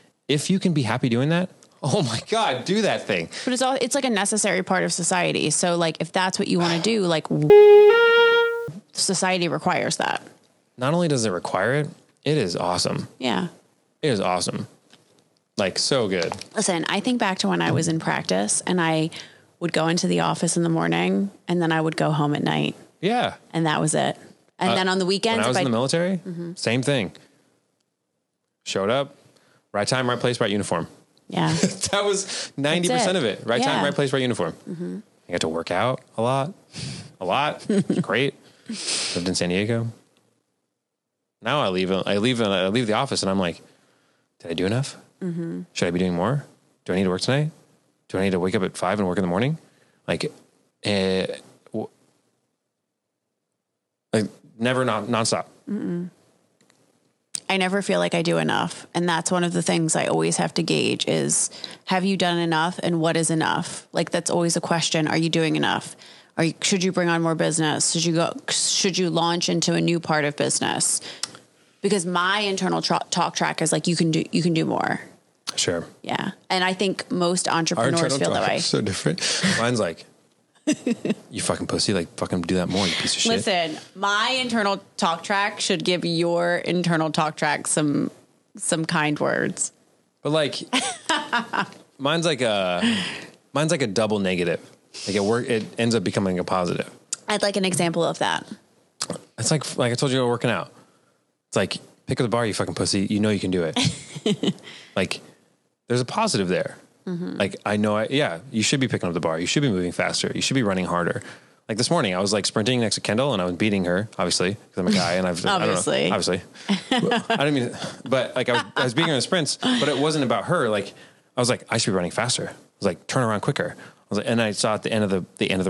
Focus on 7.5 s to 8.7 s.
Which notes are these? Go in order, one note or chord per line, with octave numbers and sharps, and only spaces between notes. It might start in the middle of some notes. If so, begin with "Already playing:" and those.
Already playing: G#4
A#4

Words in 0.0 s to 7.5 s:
if you can be happy doing that, oh my God, do that thing. But it's all it's like a necessary part of society. So like if that's what you want to do, like